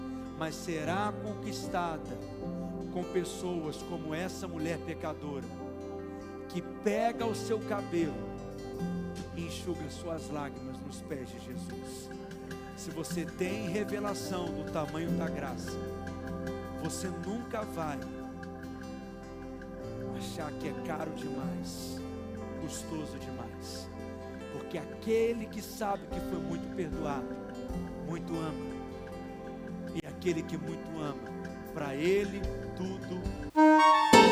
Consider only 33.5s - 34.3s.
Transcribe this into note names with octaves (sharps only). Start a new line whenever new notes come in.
D#4
A#5 C#6
A5
G3 A4 A#5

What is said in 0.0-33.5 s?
mas será conquistada com pessoas como essa mulher pecadora, que pega o seu cabelo e enxuga suas lágrimas nos pés de Jesus. Se você tem revelação do tamanho da graça, você nunca vai achar que é caro demais, custoso demais, porque aquele que sabe que foi muito perdoado, muito ama, e aquele que muito ama, para ele tudo